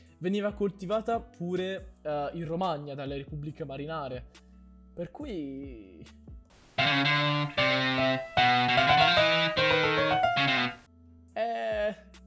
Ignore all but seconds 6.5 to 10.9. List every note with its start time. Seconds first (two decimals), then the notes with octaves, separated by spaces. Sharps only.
6.78 C3 F5
6.87 D3
6.92 C#3
7.05 D3
7.58 C3 D5
7.98 E5
8.37 B2 F#5
8.69 B2
8.77 C3 F5
8.87 D3 F#5
8.98 D#3 F5
9.07 F3
9.17 E3 D#5
9.57 D#3 C5
9.71 B4
9.83 A4
9.97 C#5
10.11 F#5
10.23 F5
10.37 C#3
10.48 C3
10.57 B2